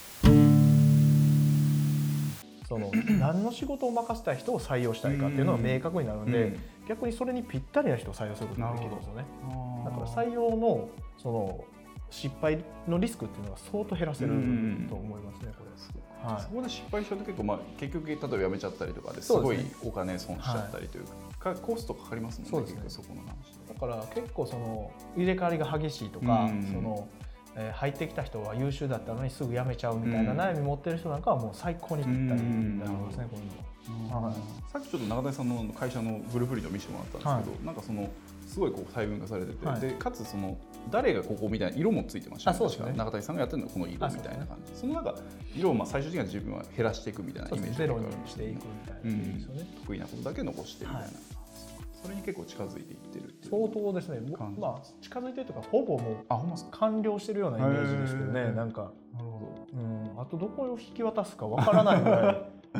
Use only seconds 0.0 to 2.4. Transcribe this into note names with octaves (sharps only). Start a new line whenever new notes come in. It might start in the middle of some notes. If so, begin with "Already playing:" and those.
A2 D3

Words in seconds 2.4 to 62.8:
その 何の仕事を任せたい人を採用したいかっていうのが明確になるんで、うん。逆にそれにぴったりな人を採用することができるんですよね。だから採用のその失敗のリスクっていうのが相当減らせるうんと思いますねこれ。はい。そこで失敗しちゃうと結構、まあ、結局例えば辞めちゃったりとかですごいお金損しちゃったりというか,、コストかかりますもんねそうですね。そこの話。だから結構その入れ替わりが激しいとか、うんそのえー入ってきた人は優秀だったのにすぐ辞めちゃうみたいなうん悩み持ってる人なんかはもう最高にぴったりになりますね、こういうの。は。はい。さっきちょっと中谷さんの会社のブループリントを見せてもらったんですけど、なんかそのすごいこう細分化されてて、はい。でかつその誰がここみたいな色もついてましたあそうですね。中谷さんがやってるのはこの色みたいな感じ。そ,、のなんか色をまあ最終的には自分は減らしていくみたいなイメージねゼロにしていくみたいなうん。得意なことだけ残してみたいな、はい。それに結構近づいていってる相当ですね、まあ、近づいてるというかほぼもう完了してるようなイメージですけどねなんか、なるほど。うん、あとどこを引き渡すかわからないぐらい、